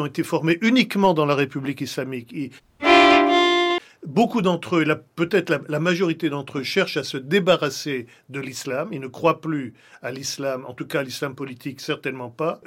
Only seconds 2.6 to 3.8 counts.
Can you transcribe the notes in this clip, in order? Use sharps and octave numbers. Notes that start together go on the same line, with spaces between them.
D4 E4 F4 G4
F4